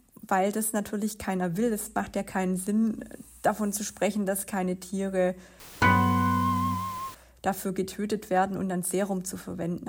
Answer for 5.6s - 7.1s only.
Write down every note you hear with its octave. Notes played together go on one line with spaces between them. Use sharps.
G2 F#3 B3 B5 C6 F#6 C#7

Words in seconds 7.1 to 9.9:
dafür getötet werden und dann Serum zu verwenden.